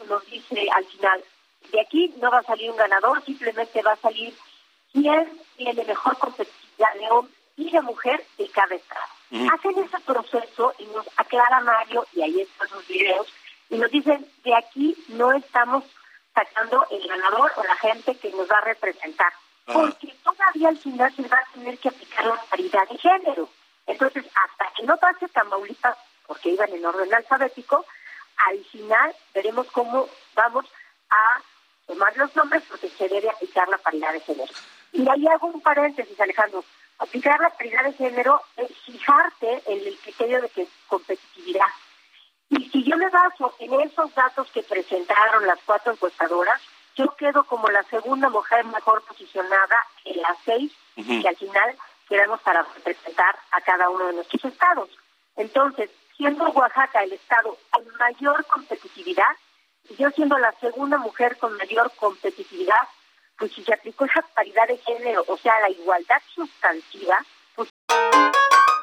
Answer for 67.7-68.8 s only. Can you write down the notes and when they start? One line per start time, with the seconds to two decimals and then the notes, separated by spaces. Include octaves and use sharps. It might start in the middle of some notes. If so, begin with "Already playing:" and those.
67.89 A3 A#4 D#6
68.12 D4 G#4 C5
68.34 C#5
68.51 C#6 D6 G6
68.68 D#6